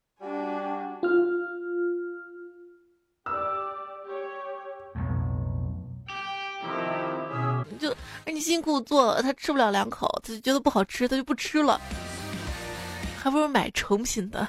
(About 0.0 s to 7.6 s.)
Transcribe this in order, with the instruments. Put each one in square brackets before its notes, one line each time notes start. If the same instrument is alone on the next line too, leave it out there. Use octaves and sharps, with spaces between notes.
[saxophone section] G3 F#4 [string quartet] D4 G5 G#5
[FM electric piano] F4 F6
[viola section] G4 D5 [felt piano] E6
[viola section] G4 C#5
[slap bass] B1 F2 A2
[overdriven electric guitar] G4 [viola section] G5
[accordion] C3 F3 [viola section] D#3 E4
[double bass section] B2 [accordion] C#4 G#4 [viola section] E5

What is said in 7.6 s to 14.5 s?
你就你辛苦做了，他吃不了两口，他就觉得不好吃，他就不吃了。还不如买成品的。